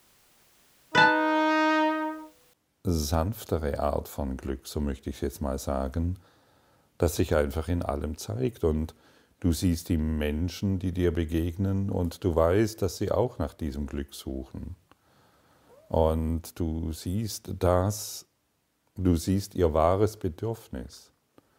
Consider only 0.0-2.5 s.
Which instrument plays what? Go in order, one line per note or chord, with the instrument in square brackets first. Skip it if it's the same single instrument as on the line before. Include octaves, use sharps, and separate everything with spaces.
[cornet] D#4 [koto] B4 A5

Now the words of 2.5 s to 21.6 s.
sanftere Art von Glück, so möchte ich jetzt mal sagen, das sich einfach in allem zeigt. Und Du siehst die Menschen, die dir begegnen und du weißt, dass sie auch nach diesem Glück suchen. Und du siehst das, du siehst ihr wahres Bedürfnis.